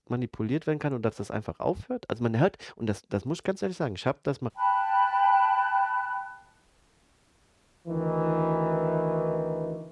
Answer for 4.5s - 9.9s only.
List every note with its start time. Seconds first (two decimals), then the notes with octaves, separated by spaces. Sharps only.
4.56 G5 A5 B5 F#6
7.88 D2 D#3 E3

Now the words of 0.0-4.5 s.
manipuliert werden kann und dass das einfach aufhört? Also man hört, und das, das muss ich ganz ehrlich sagen, ich habe das mal